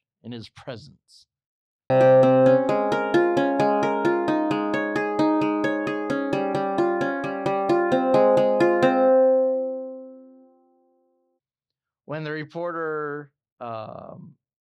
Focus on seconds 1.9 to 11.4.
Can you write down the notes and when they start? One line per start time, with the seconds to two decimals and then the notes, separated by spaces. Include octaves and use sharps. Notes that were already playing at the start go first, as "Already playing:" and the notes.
Already playing: C3 G3 C4
2.01 G4
2.23 C4
2.46 C#4
2.69 G#3
2.92 A#4
3.14 F4
3.37 C#4
3.60 G#3
3.83 A#4
4.05 F4
4.28 D#4
4.51 G#3
4.74 C#5
4.96 G#4
5.19 D#4
5.41 G#3
5.64 C#5
5.87 G#4
6.10 C#4
6.33 G3
6.55 G3
6.78 F4
7.01 C#4
7.24 G3
7.46 G3
7.69 F4
7.92 C4
8.14 G#3
8.37 G#3
8.60 F4
8.83 C4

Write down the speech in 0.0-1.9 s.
in his presence.